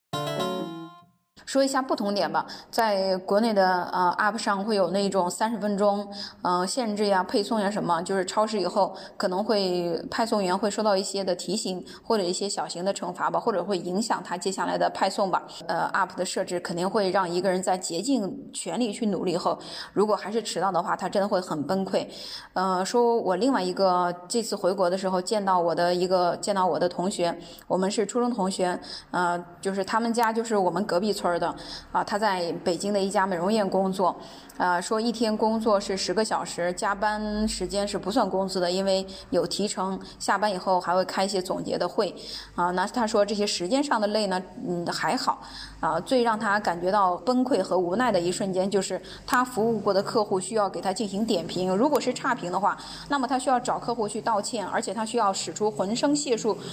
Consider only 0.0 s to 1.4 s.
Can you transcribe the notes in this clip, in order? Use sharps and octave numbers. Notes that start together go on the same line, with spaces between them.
D3 F4
E4
F#3 A3 C#4 F4
E3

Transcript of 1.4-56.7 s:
说一下不同点吧，在国内的呃 App 上会有那种三十分钟 呃限制呀、配送呀什么，就是超时以后可能会派送员会收到一些的提醒或者一些小型的惩罚吧，或者会影响他接下来的派送吧。呃，App 的设置肯定会让一个人在竭尽全力去努力后，如果还是迟到的话，他真的会很崩溃。呃，说我另外一个这次回国的时候见到我的一个见到我的同学，我们是初中同学，呃，就是他们家就是我们隔壁村的，啊，他在北京的一家美容院工作。呃，说一天工作是十个小时，加班时间是不算工资的，因为有提成。下班以后还会开一些总结的会，啊，那他说这些时间上的累呢，嗯，还好。啊，最让他感觉到崩溃和无奈的一瞬间，就是他服务过的客户需要给他进行点评，如果是差评的话，那么他需要找客户去道歉，而且他需要使出浑身解数